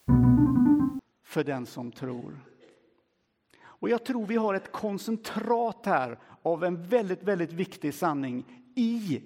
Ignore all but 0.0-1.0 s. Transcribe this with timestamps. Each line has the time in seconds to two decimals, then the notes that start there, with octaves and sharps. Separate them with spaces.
0.08 C2 B2 B3
0.23 B3
0.37 D4
0.46 C4
0.56 B3
0.66 D4
0.80 C4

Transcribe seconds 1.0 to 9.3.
för den som tror. Och jag tror vi har ett koncentrat här av en väldigt, väldigt viktig sanning i